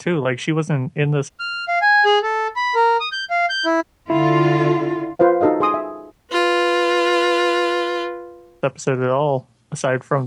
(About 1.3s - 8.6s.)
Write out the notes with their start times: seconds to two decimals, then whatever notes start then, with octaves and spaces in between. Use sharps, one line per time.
1.40 F6
1.68 F5
1.82 G#5
2.05 G#4
2.23 A4
2.56 B5
2.75 A#4
3.00 D#6
3.12 G6
3.30 F5
3.50 G6
3.66 E4
4.10 D3 E4 F4
5.19 F4 B4 C5 F5
5.41 D#4 F#4 A4 D#5 F5
5.60 G#4 C6 D#6
5.74 E5
6.32 F4 B4